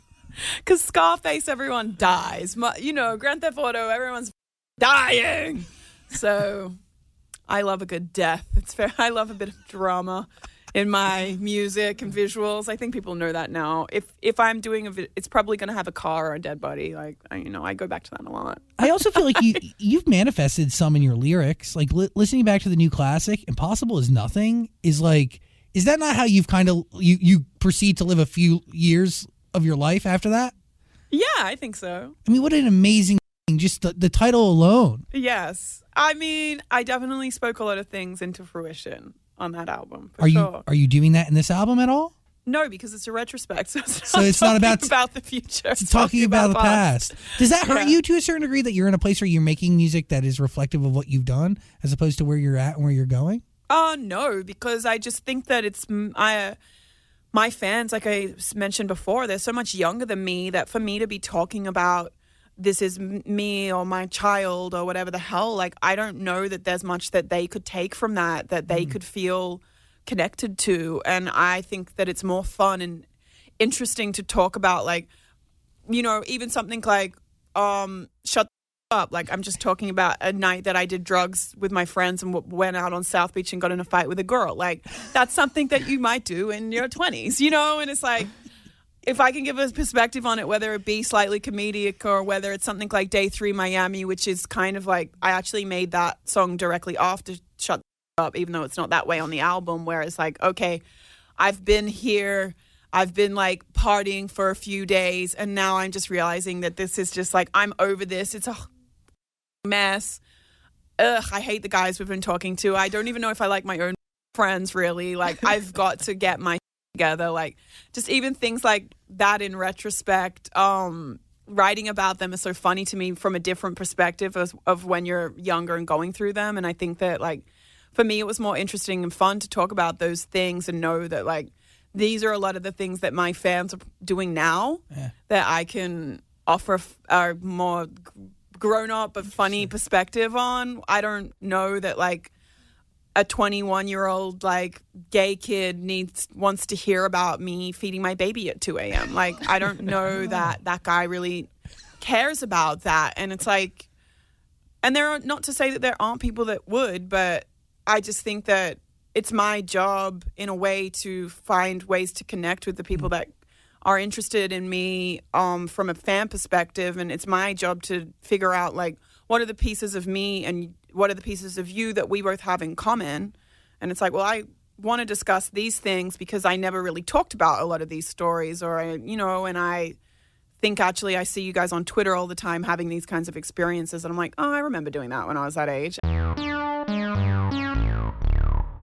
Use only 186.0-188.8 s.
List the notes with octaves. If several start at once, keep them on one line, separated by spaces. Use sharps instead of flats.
E2
D4
G#3
G2
C#4
A1
D1